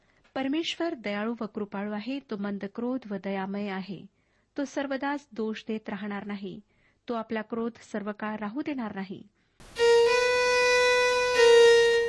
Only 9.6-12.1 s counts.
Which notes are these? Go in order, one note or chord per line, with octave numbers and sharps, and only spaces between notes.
A#4
B4
A#4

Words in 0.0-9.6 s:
परमेश्वर दयाळू व कृपाळू आहे तो मंद क्रोध व दयामय आहे. तो सर्वदाच दोष देत राहणार नाही. तो आपला क्रोध सर्व काळ राहू देणार नाही.